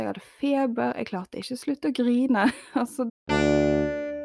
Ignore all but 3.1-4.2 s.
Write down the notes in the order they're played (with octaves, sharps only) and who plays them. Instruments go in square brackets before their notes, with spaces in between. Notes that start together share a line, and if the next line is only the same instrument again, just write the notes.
[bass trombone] D2 [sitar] D4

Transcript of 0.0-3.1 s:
jeg hadde feber, jeg klarte ikke å slutte å grine. Altså,